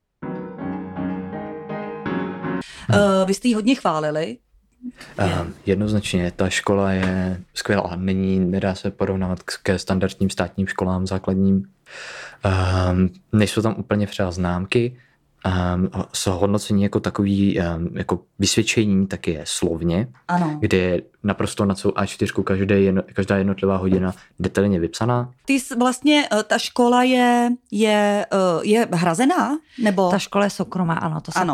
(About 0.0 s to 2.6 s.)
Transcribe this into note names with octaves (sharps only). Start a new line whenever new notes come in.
D#3 F#3 B3
F#2 D#3 G#3 C#4
F#2 D#3 G#3 C#4
D#3 G#3 D#4
D#3 G#3 D#4
A#2 F#3 C#4 G#4
A#2 F#3 C#4